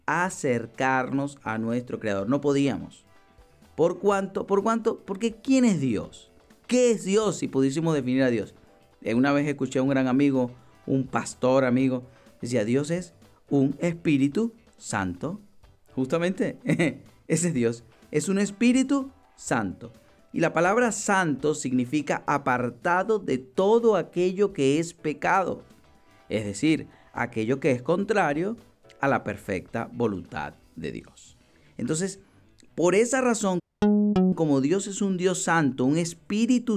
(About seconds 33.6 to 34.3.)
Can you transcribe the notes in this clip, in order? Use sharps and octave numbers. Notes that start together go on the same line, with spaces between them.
G#3
F#3